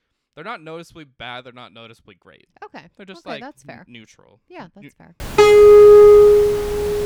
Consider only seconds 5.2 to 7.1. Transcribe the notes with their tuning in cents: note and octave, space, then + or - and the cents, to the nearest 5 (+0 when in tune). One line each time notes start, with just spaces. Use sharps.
G#4 +0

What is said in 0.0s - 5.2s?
they're not noticeably bad, they're not noticeably great. Okay, They're just okay, like that's fair. neutral, Yeah, that's fair.